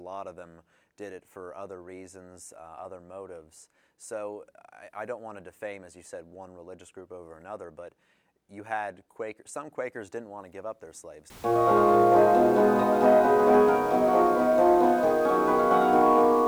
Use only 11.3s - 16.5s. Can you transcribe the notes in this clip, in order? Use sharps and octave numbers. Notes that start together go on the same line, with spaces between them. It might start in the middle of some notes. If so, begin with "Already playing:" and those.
A#2 C#5
D#5
F3 G#3 D#4 F5
F5
A#2 F5
F3 G#3 D#4
B2
G#3 B3 D#4
B2 D#5
F5
G#3 B3 D#4 D#5
C#3 B4
G#4
F#3 B3 D#4 A#4
G#4
C#3 A#4
F#3 B3 D#4
F#4
F3 G#4
B3 D#4
F3
B3 D#4
D#3 G#4
F#3 C#4
D#3 B4
F5
F#3 C#4 F#5
F5
D#3 F#4
A#3 C#4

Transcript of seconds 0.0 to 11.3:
A lot of them did it for other reasons, uh, other motives. So I, I don't want to defame, as you said, one religious group over another, but you had Quakers, some Quakers didn't want to give up their slaves.